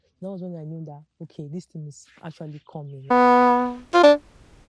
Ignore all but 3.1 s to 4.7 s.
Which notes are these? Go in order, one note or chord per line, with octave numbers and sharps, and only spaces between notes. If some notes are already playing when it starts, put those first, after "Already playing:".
Already playing: B3
F4
D4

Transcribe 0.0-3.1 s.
That was when I knew that okay, this thing is actually coming.